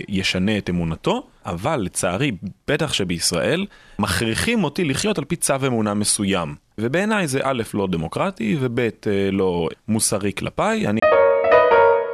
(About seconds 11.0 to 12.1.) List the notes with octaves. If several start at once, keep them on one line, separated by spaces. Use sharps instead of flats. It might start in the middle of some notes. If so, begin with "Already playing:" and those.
D#5
A#4 C#5
E5
B4 D#5
A#4 C#5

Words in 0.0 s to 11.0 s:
ישנה את אמונתו, אבל לצערי, בטח שבישראל, מכריחים אותי לחיות על פי צו אמונה מסוים. ובעיניי זה א', לא דמוקרטי, וב', אה, לא מוסרי כלפיי. אני